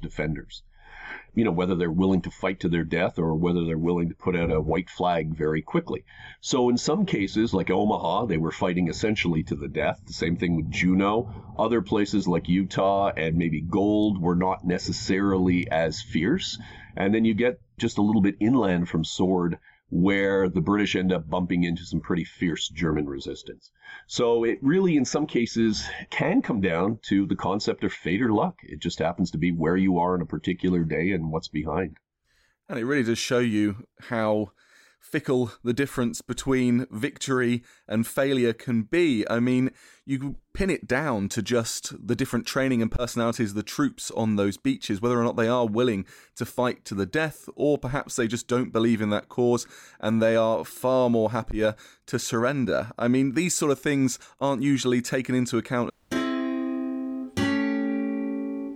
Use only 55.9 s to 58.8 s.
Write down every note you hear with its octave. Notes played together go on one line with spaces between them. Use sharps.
C4 E4 G#4 D#5
A3 C#4 G4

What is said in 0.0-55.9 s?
defenders you know, whether they're willing to fight to their death or whether they're willing to put out a white flag very quickly. So in some cases, like Omaha, they were fighting essentially to the death. The same thing with Juno. Other places like Utah and maybe Gold were not necessarily as fierce. And then you get just a little bit inland from Sword where the British end up bumping into some pretty fierce German resistance. So it really, in some cases, can come down to the concept of fate or luck. It just happens to be where you are on a particular day and what's behind. And it really does show you how fickle the difference between victory and failure can be. I mean, you pin it down to just the different training and personalities of the troops on those beaches, whether or not they are willing to fight to the death, or perhaps they just don't believe in that cause and they are far more happier to surrender. I mean, these sort of things aren't usually taken into account